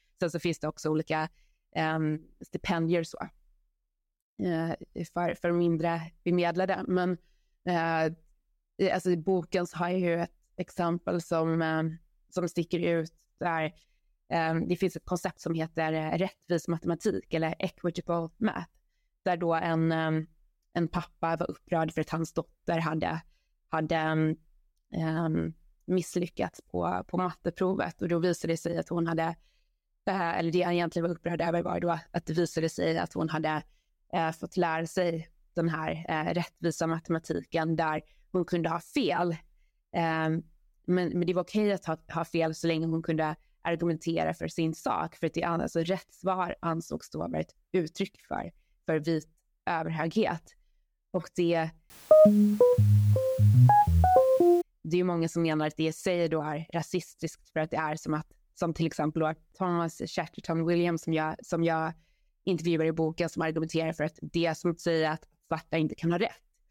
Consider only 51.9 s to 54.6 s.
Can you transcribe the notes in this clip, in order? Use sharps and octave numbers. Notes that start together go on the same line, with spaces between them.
D#5
G#3
B4
G#2
C5
G#2
B2
G#5
E2
F#5
C5
F4